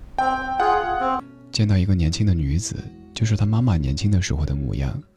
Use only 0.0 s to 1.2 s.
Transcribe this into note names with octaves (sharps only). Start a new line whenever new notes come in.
C4 G5
F4 G#4 F#5
C4